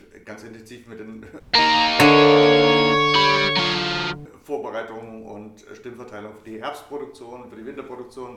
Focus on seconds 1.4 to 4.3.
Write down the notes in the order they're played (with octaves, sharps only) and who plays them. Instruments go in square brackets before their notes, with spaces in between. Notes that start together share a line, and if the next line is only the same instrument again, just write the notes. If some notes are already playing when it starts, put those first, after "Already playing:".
[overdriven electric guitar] A#3 D#4 [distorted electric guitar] A#5
[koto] D3 [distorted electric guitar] C#5
[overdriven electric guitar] G4 B5
F#3 F4